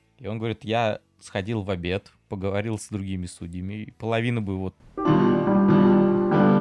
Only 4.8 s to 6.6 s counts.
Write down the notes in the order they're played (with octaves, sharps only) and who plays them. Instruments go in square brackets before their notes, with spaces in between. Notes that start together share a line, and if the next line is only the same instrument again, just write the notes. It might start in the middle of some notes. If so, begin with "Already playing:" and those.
[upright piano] G4
[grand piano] B2 G3 D4 [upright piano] F4
[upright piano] G3
[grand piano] B2 G3 D4 [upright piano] F3
[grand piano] D3 F3 B3 D4 [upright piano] G3